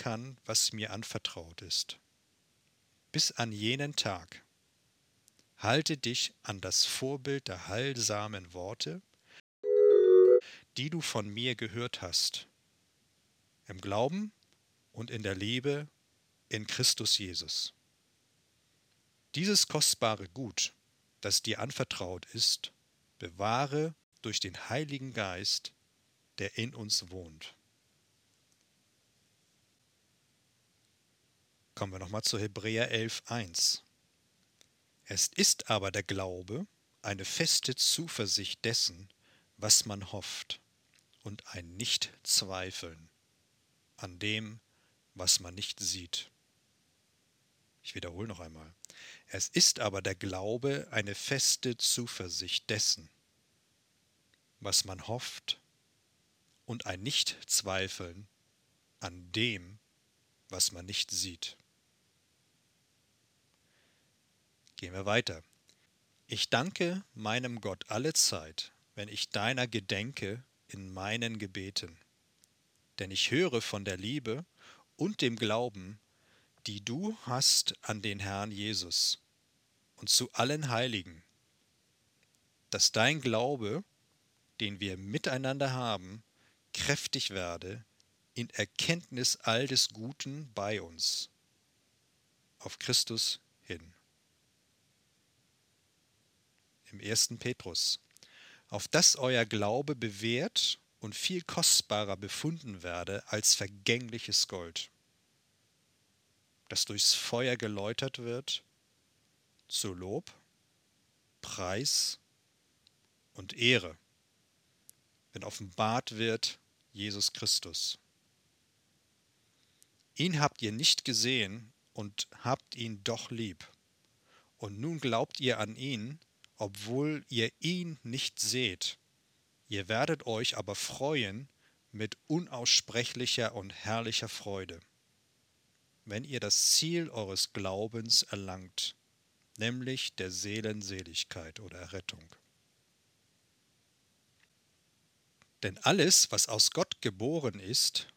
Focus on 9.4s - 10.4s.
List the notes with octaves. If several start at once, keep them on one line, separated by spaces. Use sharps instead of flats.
G#4 B4
G#4 B4
F#4 A#4
F#4 A#4
G#4 B4